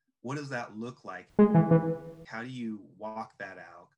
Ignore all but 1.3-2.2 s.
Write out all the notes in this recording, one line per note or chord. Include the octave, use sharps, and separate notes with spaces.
G#3
E3
E3